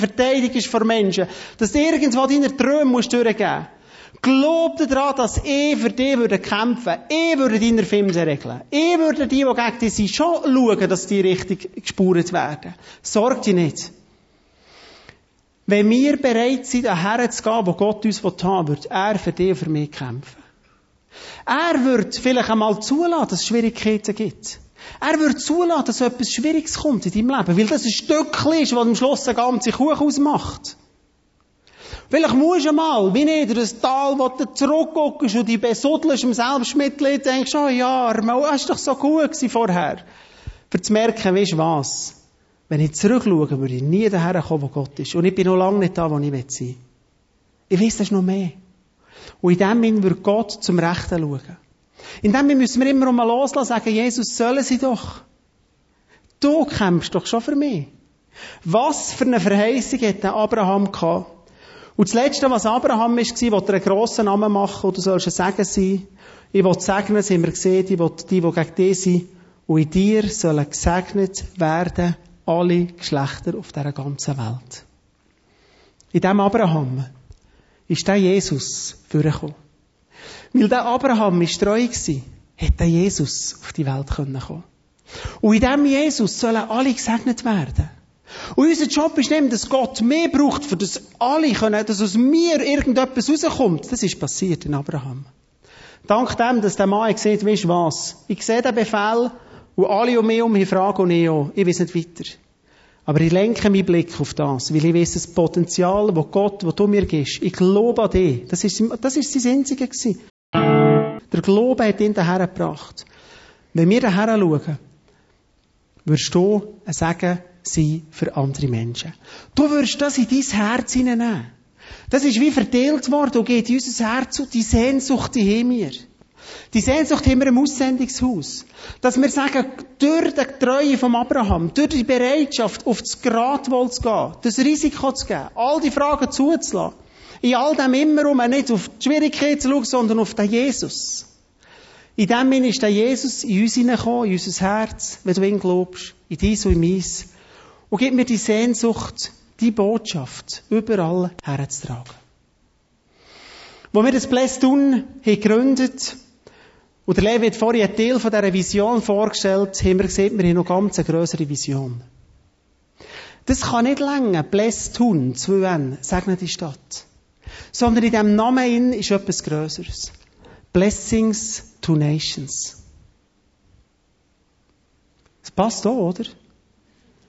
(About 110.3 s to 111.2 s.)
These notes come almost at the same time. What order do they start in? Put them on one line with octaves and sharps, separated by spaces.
E3 A3 D3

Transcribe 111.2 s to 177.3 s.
Der Glaube hat ihn daher gebracht. Wenn wir daher schauen, wirst du ein Segen sein für andere Menschen. Du wirst das in dein Herz hineinnehmen. Das ist wie verteilt worden und geht in unser Herz und die Sehnsucht, die haben wir. Die Sehnsucht haben wir im Aussendungshaus. Dass wir sagen, durch die Treue von Abraham, durch die Bereitschaft, auf das Gradwohl zu gehen, das Risiko zu geben, all die Fragen zuzulassen, in all dem immer um nicht auf die Schwierigkeit zu schauen, sondern auf den Jesus. In dem Sinne ist der Jesus in uns hineingekommen, in unser Herz, wenn du ihn glaubst, in dies und in meins. Und gibt mir die Sehnsucht, die Botschaft überall herzutragen. Wo wir das Blästun gegründet und der Levi hat vorhin einen Teil von dieser Vision vorgestellt, haben wir gesehen, wir haben noch ganz eine grössere Vision. Das kann nicht länger Blessed tun, 2N, segne die Stadt. Sondern in diesem Namen ist etwas Größeres. Blessings to Nations. Das passt auch, oder?